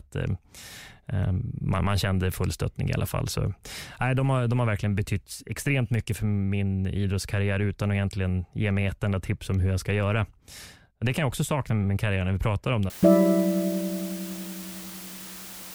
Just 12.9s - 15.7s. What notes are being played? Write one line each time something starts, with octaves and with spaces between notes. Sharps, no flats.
F#3 G3 E4 D5 E5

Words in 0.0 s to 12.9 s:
att eh, eh, man, man, kände full stöttning i alla fall. Så, nej, de, har, de har verkligen betytt extremt mycket för min idrottskarriär utan att egentligen ge mig ett enda tips om hur jag ska göra. Det kan jag också sakna med min karriär när vi pratar om det.